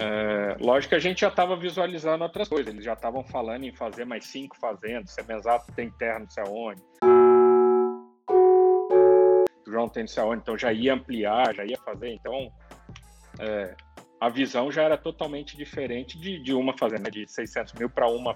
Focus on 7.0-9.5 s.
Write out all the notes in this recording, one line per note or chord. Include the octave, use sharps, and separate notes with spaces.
A#3 F#4 F#5 G#5 B5 E6
F#4 G#4 F#5 B5
F#4 A4 C#5 G#5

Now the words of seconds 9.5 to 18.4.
o João tem não sei aonde. Então já ia ampliar, já ia fazer. Então é, a visão já era totalmente diferente de, de uma fazenda, de 600 mil para uma